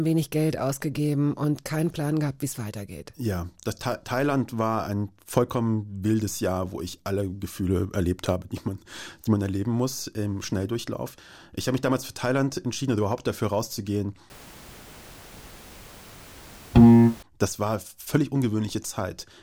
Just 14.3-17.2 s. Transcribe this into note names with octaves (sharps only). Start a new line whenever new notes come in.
A#2